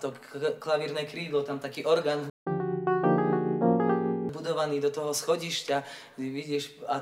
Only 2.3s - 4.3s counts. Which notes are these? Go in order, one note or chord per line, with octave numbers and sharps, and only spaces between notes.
D#2 D3 F3 G4
F#4
F#4
D3 F3 A#3 D#4 G4
G#4
F#4
A2 F3 A#3 C#4
G#4
G4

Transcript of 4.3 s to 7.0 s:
vbudovaný do toho schodišťa. Vidíš, a